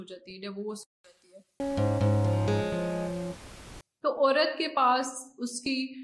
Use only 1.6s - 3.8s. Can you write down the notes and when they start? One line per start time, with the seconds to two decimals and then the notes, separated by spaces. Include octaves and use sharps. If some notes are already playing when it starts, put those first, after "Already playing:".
Already playing: C#4
1.77 G#2
2.01 G#2
2.24 F3
2.48 G#3
2.72 F3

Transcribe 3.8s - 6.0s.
تو عورت کے پاس اس کی